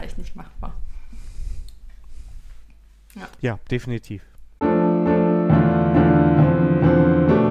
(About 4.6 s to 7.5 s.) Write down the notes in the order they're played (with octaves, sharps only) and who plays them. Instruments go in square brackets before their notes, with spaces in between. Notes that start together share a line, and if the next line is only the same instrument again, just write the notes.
[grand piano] F3 A3 D4 A4
F3 A3 D4 A4
E2 D3 A3 D4 F4
E2 D3 A3 D4 F4
E2 D3 F3 C4
E2 D3 F3 C4
B2 A3 D4 G4